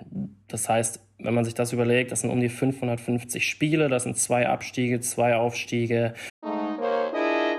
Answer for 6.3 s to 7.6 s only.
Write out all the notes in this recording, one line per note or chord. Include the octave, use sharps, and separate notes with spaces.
G#2 A3 D#4
D#2 A#3 A#4 C5 C#5
D4 E4 F4 G#4 A#4 D#5